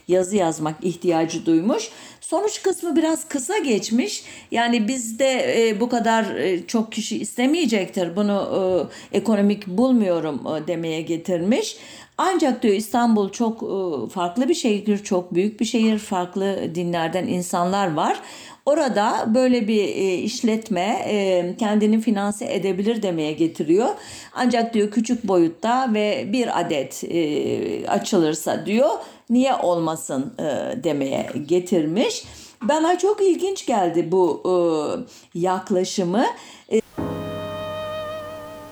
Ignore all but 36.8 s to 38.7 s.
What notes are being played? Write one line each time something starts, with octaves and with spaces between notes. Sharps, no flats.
A1 G2 E3 G#3 C4 D#5